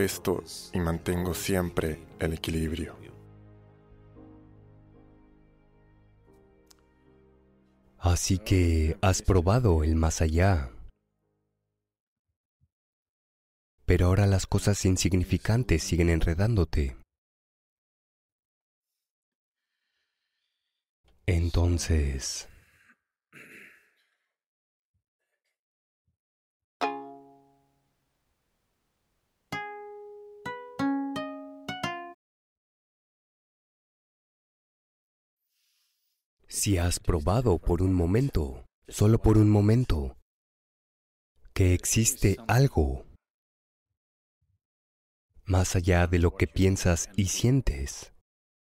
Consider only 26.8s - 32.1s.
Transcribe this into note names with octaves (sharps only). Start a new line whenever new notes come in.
C#3 F4 G#5
G#4
B4
C#4
D#5
F#5
F4